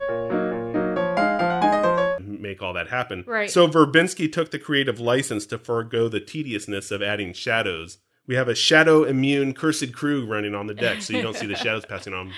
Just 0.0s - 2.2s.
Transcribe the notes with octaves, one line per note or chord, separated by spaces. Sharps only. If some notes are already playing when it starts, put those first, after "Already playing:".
Already playing: C#5
A#2
F#3 A#3 D#4
A#2
F#3 A#3 D#4
F3 C#5
G#3 D#4 F5
F3 F5
F#5
G#3 D#4 G#5
D#5
F3 C5
C#5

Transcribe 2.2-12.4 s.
make all that happen. Right. So Verbinski took the creative license to forego the tediousness of adding shadows. We have a shadow immune cursed crew running on the deck, so you don't see the shadows passing on.